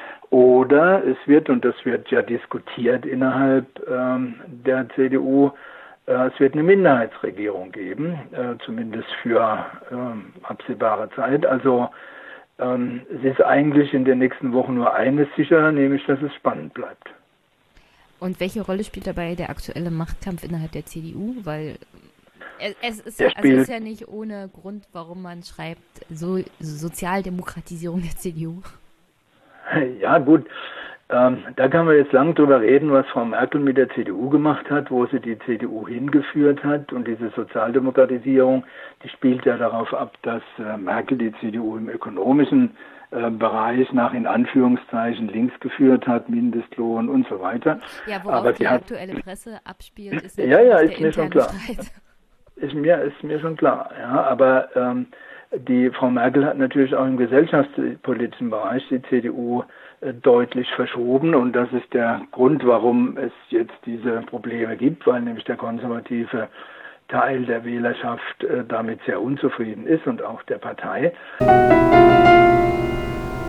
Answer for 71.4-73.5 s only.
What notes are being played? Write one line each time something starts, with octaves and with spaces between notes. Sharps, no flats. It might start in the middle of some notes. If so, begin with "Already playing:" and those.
Already playing: C2 B2 G#3 D#5
F#4 F#5
E4 E5
C2 B2 G#3 F4 F5
F4 F5
F4 F5